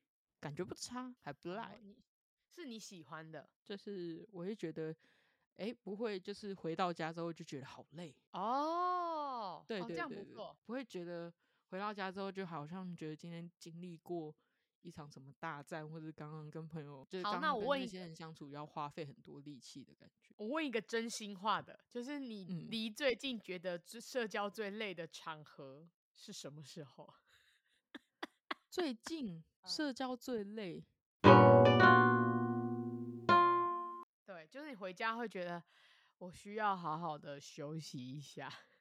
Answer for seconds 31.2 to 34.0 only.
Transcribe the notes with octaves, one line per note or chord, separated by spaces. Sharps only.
G2 A#2 B3 C#4
D5
F4 F#4
F4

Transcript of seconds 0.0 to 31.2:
感觉不差，还不赖，是你喜欢的。就是我会觉得，哎，不会，就是回到家之后就觉得好累哦。对对对，这样不错，不会觉得回到家之后就好像觉得今天经历过。一场什么大战，或者刚刚跟朋友，就是刚刚跟那些人相处要花费很多力气的感觉。我问一个真心话的，就是你离最近觉得社交最累的场合是什么时候？最近社交最累，嗯，